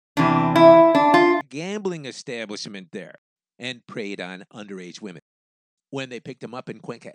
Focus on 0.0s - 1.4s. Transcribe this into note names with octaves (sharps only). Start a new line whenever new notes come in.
E2 C3 E3 D4
E4
D4
F4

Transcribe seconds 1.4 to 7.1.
gambling establishment there and preyed on underage women. When they picked him up in Cuenca,